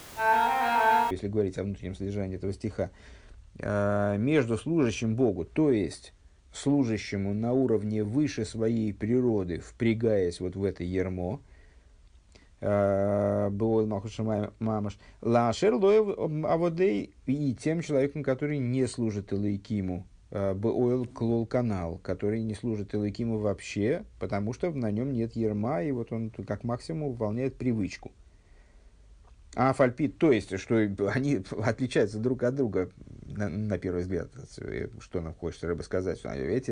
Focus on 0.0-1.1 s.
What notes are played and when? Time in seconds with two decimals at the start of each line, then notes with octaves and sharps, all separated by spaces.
0.18 A3
0.33 A#3
0.47 C4
0.62 A#3
0.76 A3
0.90 A#3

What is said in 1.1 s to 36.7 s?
если говорить о внутреннем содержании этого стиха, э, между служащим Богу, то есть служащему на уровне выше своей природы, впрягаясь вот в это ермо, был Махуша Мамаш, Лашер Аводей и тем человеком, который не служит Илайкиму, Бойл Клол канал, который не служит Илайкиму вообще, потому что на нем нет ерма, и вот он как максимум выполняет привычку. А фальпит, то есть, что они отличаются друг от друга, на, на первый взгляд, что нам хочется рыба сказать, что эти,